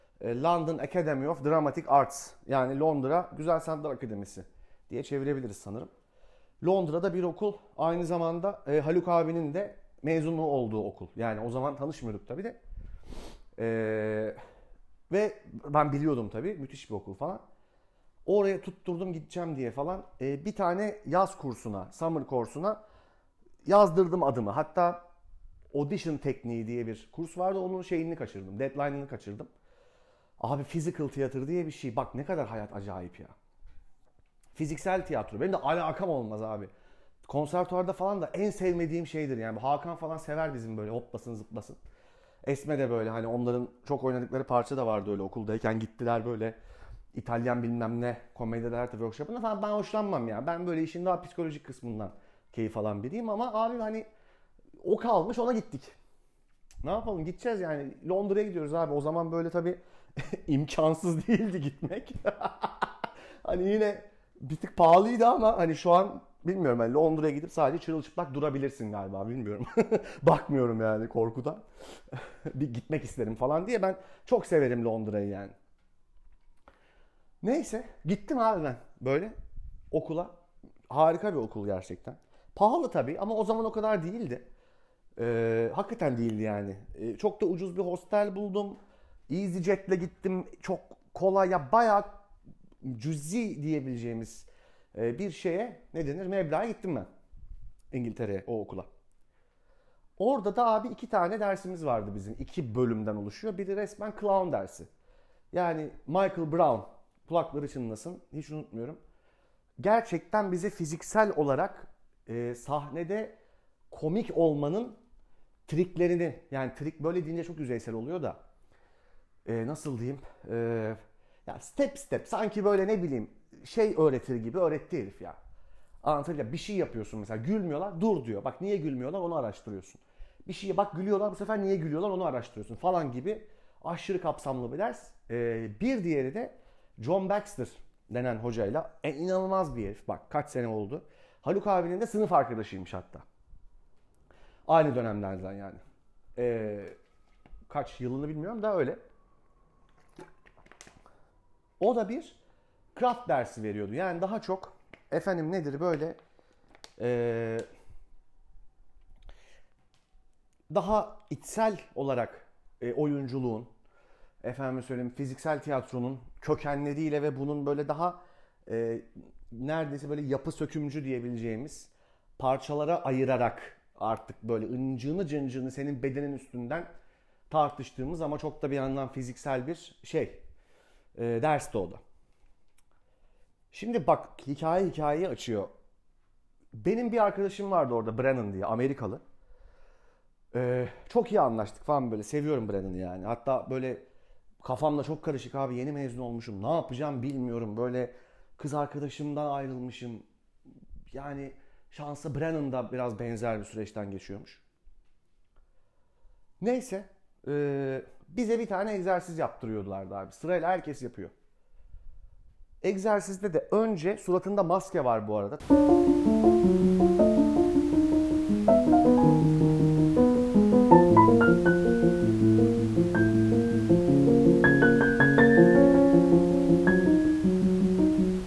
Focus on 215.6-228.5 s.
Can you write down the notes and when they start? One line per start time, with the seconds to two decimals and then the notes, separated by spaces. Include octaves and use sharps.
215.70 D4 C#5
215.89 F4
216.07 D4
216.26 A3
216.44 F4
216.63 F#3
216.81 F#3
217.00 F4
217.19 A3 D#5
217.37 D4
217.56 F4
217.75 D4
217.92 D#4
218.12 D#4
218.31 D#4
218.49 G#3
218.67 B3 E5
218.87 D#4
218.92 F5
219.05 B3
219.17 G#5
219.23 D#3
219.41 D#3
219.61 D#3
219.79 D#3
219.98 D#4
220.16 B3
220.35 B3
220.54 G#3
220.72 B3
220.91 F3 A5
221.10 A2
221.17 B5
221.28 A#3
221.41 F6
221.47 F3
221.65 F3 F#6
221.85 A#3
222.02 F3
222.22 A2
222.41 A2
222.58 A#3
222.77 A2
222.96 F3
223.15 A2 G6
223.33 A2
223.52 A#3
223.71 A2
223.89 F3
224.08 C#3
224.27 A#3
224.45 F3
224.64 C#3 G#6
224.82 A#3 F#6
225.01 A#3 G6
225.19 C#3 G#6
225.38 A#3 A6
225.57 F3
225.75 C#4
225.94 C#4
226.13 F3
226.32 F3
226.51 C#4
226.69 F3
226.87 F#3 G#6
227.06 D#4
227.25 D#4
227.44 F#3
227.62 F#3
227.81 F#3
227.98 D#4
228.18 F#3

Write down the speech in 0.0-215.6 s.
e, London Academy of Dramatic Arts yani Londra Güzel Sanatlar Akademisi diye çevirebiliriz sanırım. Londra'da bir okul aynı zamanda e, Haluk abinin de mezunu olduğu okul. Yani o zaman tanışmıyorduk tabii de. E, ve ben biliyordum tabii müthiş bir okul falan. Oraya tutturdum gideceğim diye falan. E, bir tane yaz kursuna, summer kursuna yazdırdım adımı. Hatta audition tekniği diye bir kurs vardı. Onun şeyini kaçırdım. Deadline'ını kaçırdım. Abi physical theater diye bir şey. Bak ne kadar hayat acayip ya. Fiziksel tiyatro. Benim de alakam olmaz abi. Konservatuvarda falan da en sevmediğim şeydir yani. Hakan falan sever bizim böyle hoplasın zıplasın. Esme de böyle hani onların çok oynadıkları parça da vardı öyle okuldayken gittiler böyle İtalyan bilmem ne komediler workshop'ına falan ben hoşlanmam ya. Ben böyle işin daha psikolojik kısmından keyif alan biriyim ama abi hani o kalmış ona gittik. Ne yapalım gideceğiz yani Londra'ya gidiyoruz abi. O zaman böyle tabii imkansız değildi gitmek. hani yine bir tık pahalıydı ama hani şu an bilmiyorum hani Londra'ya gidip sadece çırılçıplak durabilirsin galiba bilmiyorum. Bakmıyorum yani korkudan. bir gitmek isterim falan diye ben çok severim Londra'yı yani. Neyse gittim abi ben böyle okula. Harika bir okul gerçekten. Pahalı tabii ama o zaman o kadar değildi. Ee, hakikaten değildi yani. Ee, çok da ucuz bir hostel buldum. EasyJet'le gittim. Çok kolay ya bayağı cüzi diyebileceğimiz e, bir şeye ne denir meblağa gittim ben. İngiltere'ye o okula. Orada da abi iki tane dersimiz vardı bizim. iki bölümden oluşuyor. Biri resmen clown dersi. Yani Michael Brown kulakları çınlasın hiç unutmuyorum. Gerçekten bize fiziksel olarak e, sahnede komik olmanın triklerini yani trik böyle deyince çok yüzeysel oluyor da e, nasıl diyeyim e, ya step step sanki böyle ne bileyim şey öğretir gibi öğretti herif ya. Anlatabiliyor Bir şey yapıyorsun mesela gülmüyorlar dur diyor. Bak niye gülmüyorlar onu araştırıyorsun. Bir şeye bak gülüyorlar bu sefer niye gülüyorlar onu araştırıyorsun falan gibi aşırı kapsamlı bir ders. Ee, bir diğeri de John Baxter denen hocayla e, inanılmaz bir herif. Bak kaç sene oldu. Haluk abinin de sınıf arkadaşıymış hatta. Aynı dönemlerden yani. Ee, kaç yılını bilmiyorum da öyle. O da bir craft dersi veriyordu. Yani daha çok efendim nedir böyle ee, daha içsel olarak e, oyunculuğun efendim söyleyeyim fiziksel tiyatronun kökenleriyle ve bunun böyle daha e, neredeyse böyle yapı sökümcü diyebileceğimiz parçalara ayırarak artık böyle ıncığını cıncığını senin bedenin üstünden tartıştığımız ama çok da bir yandan fiziksel bir şey e, ders de o da. Şimdi bak hikaye hikayeyi açıyor. Benim bir arkadaşım vardı orada Brennan diye Amerikalı. Ee, çok iyi anlaştık falan böyle seviyorum Brennan'ı yani. Hatta böyle kafamda çok karışık abi yeni mezun olmuşum ne yapacağım bilmiyorum. Böyle kız arkadaşımdan ayrılmışım. Yani şansa Brennan da biraz benzer bir süreçten geçiyormuş. Neyse e, bize bir tane egzersiz yaptırıyorlardı abi. Sırayla herkes yapıyor. Egzersizde de önce suratında maske var bu arada.